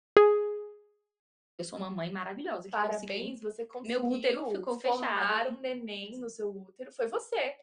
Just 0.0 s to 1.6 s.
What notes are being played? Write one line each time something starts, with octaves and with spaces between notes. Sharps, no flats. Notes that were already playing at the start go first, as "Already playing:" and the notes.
G#4